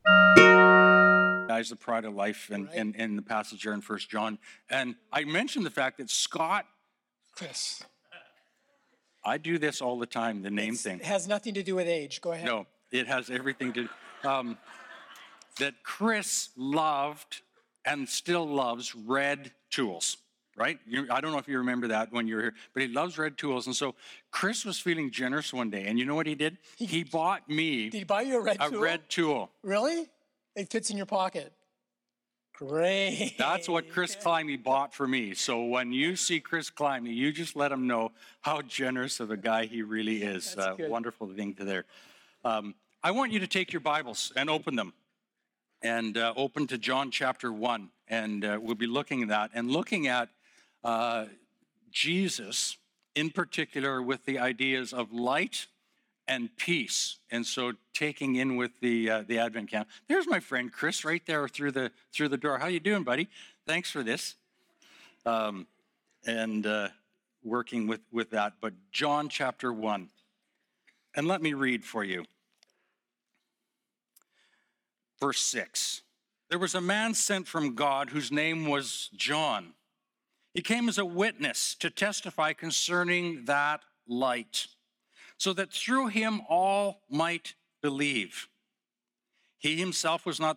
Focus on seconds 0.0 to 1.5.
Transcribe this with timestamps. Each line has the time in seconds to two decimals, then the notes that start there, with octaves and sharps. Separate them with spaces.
0.06 F#3 D#5 F6
0.36 F#4 A#4